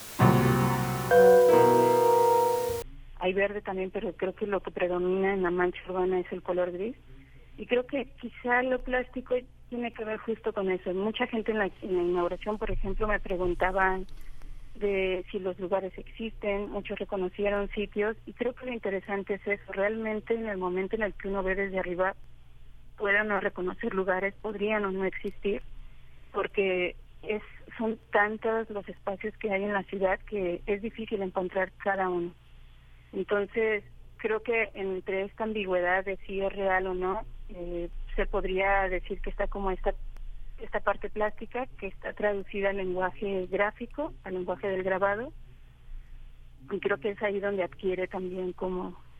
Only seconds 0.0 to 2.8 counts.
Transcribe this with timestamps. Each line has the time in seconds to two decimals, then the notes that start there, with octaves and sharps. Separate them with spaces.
0.19 C2 F#2 A#2
1.11 F#3 B4 F5 G6
1.49 B2 E4 A#4